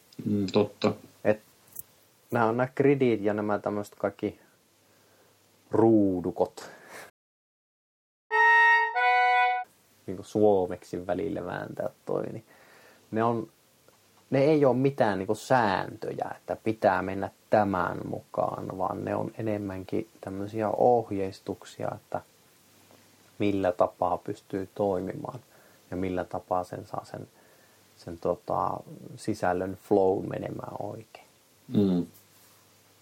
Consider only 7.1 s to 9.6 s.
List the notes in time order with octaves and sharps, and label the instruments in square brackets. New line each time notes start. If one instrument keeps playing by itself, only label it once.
[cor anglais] A4 [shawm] A#5
[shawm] B4 [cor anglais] F#5